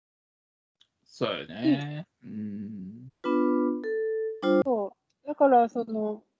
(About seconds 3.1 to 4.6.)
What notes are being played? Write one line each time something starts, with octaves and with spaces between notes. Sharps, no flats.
B3 D4 F4 B4
A4
G3 D4 F4 C5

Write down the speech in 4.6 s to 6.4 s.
そう。だから、その、